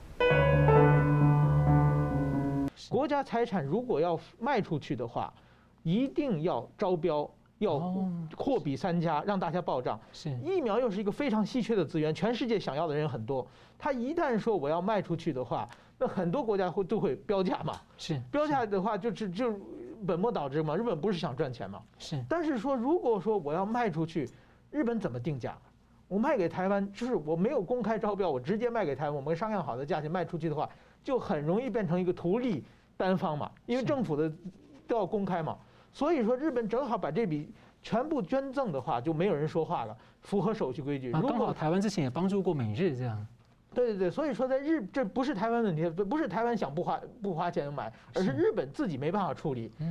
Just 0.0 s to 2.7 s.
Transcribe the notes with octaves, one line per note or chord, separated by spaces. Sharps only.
B4
D2 C#5
D3
A4
D3 B4
D3
D3
D2
D3
D2
C#3
C#3